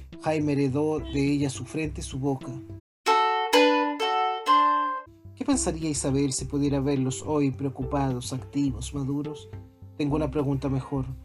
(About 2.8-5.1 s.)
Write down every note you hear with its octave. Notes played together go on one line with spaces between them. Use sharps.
F#4 A4
D4 B4
F#4 A4
D4 C5